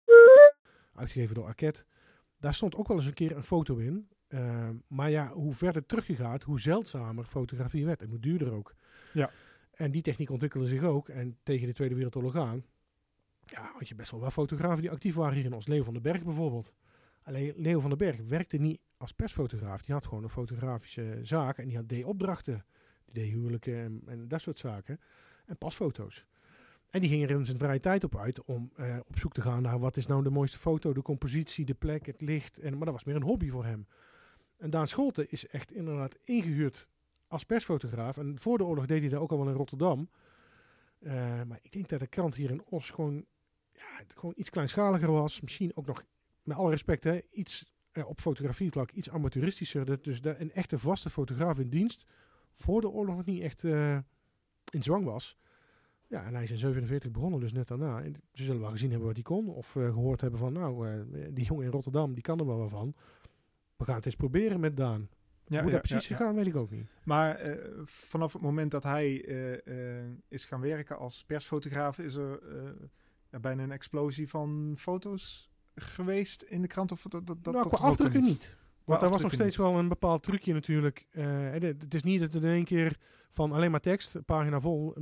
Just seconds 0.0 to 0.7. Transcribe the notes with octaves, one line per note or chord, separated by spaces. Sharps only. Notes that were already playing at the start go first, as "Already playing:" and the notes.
A#4
C5
D5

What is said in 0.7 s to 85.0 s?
Uitgegeven door Arquette. Daar stond ook wel eens een keer een foto in. Uh, maar ja, hoe verder terug je gaat, hoe zeldzamer fotografie werd. En hoe duurder ook. Ja. En die techniek ontwikkelde zich ook. En tegen de Tweede Wereldoorlog aan... Ja, had je best wel wat fotografen die actief waren hier in Os. Leo van den Berg bijvoorbeeld. Alleen Leo van den Berg werkte niet als persfotograaf. Die had gewoon een fotografische zaak en die had deed opdrachten. Die deed huwelijken en, en, dat soort zaken. En pasfoto's. En die ging er in zijn vrije tijd op uit om eh, op zoek te gaan naar wat is nou de mooiste foto, de compositie, de plek, het licht. En, maar dat was meer een hobby voor hem. En Daan Scholten is echt inderdaad ingehuurd als persfotograaf. En voor de oorlog deed hij dat ook al wel in Rotterdam. Uh, maar ik denk dat de krant hier in Os gewoon, ja, gewoon iets kleinschaliger was. Misschien ook nog, met alle respect, hè, iets uh, op vlak iets amateuristischer. Dat dus de, een echte vaste fotograaf in dienst voor de oorlog nog niet echt uh, in zwang was. Ja, en hij is in 47 begonnen, dus net daarna. En ze zullen wel gezien hebben wat hij kon. Of uh, gehoord hebben van, nou, die jongen in Rotterdam, die kan er wel wat van. We gaan het eens proberen met Daan. Ja, Hoe dat precies ja, gegaan, weet ik ook niet. Maar vanaf het moment dat hij is gaan werken als persfotograaf, is er bijna een explosie van foto's geweest in de krant? Of dat, dat, nou, dat qua afdrukken niet. Want er was nog steeds wel een bepaald trucje natuurlijk. Uh, het is niet dat het in één keer van alleen maar tekst, pagina vol.